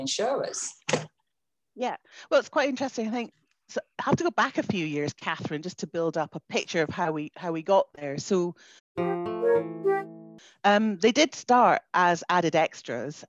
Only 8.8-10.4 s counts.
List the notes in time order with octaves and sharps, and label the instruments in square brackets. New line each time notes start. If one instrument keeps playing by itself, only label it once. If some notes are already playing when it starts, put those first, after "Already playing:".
[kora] F3 [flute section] G4
[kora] A3
[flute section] A#4 C#5
[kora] E3
[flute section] G4